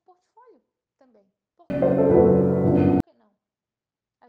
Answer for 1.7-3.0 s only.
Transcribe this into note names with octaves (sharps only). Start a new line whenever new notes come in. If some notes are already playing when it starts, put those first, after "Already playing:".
Already playing: F#1 F#2 F#3 D5
C5
A4
F#1 F#2 F#3 B4
G1 F#2 D3